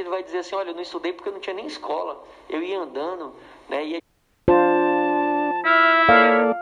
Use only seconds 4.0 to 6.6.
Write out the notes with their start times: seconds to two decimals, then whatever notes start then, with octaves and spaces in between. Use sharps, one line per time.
4.48 D4 F4 C5 A5
5.65 E4 E5 F6
6.09 A#3 A4 C#5 D5 F5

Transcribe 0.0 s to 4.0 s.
ele vai dizer assim, olha, eu não estudei porque eu não tinha nem escola, eu ia andando, né? ia